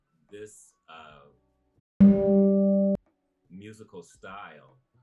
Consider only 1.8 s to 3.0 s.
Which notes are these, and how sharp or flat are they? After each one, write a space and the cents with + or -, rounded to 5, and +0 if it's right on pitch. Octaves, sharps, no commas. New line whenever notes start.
G3 +5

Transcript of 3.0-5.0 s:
musical style